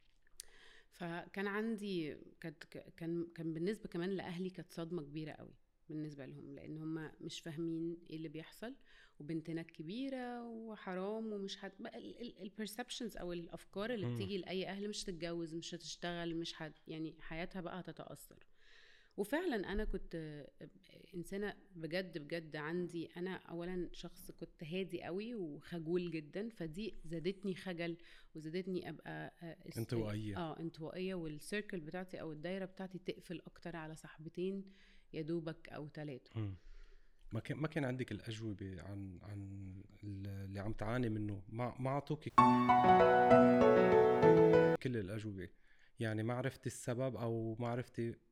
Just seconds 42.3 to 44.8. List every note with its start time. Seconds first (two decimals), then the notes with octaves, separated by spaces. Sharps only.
42.38 B2 A5 C#6
42.69 F#5 B5
42.84 F#3 F#5
43.00 B4 E5
43.30 B2 B4 E5
43.61 A4 C#5
43.76 F#3
43.92 A4
44.22 E3 A4
44.37 A4
44.53 B4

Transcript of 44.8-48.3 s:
كل الأجوبة؟ يعني ما عرفتي السبب أو ما عرفتي